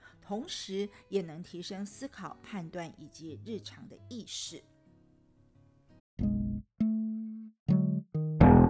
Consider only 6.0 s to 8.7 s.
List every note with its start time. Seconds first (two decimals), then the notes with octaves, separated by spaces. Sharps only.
6.19 F#1 B1 G#3
6.80 A3
7.68 D3 F#3 G#3
8.14 D#3
8.41 E1 C2 F2 G#2